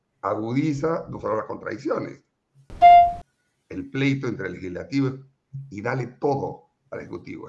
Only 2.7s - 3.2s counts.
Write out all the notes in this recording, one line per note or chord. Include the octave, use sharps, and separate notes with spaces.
F5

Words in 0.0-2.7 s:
agudiza no solo las contradicciones,